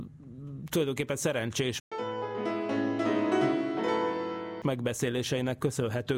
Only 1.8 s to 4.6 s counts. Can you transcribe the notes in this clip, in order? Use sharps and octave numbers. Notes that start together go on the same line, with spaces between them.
A4
A2 B4
G#4
G#3 B3
E4
A2 C#4
E4
G#3 B3 D#4
F#4
C#3 E4
F#3 A3
B4
A4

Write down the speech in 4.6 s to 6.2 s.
megbeszéléseinek köszönhető